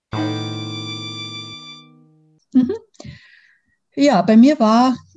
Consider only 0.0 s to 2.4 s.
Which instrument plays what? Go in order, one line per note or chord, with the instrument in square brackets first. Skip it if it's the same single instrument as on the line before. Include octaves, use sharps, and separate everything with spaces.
[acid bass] A2 [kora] D#3 B3 C5 [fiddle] D6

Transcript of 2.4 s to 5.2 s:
Mhm. Ja, bei mir war,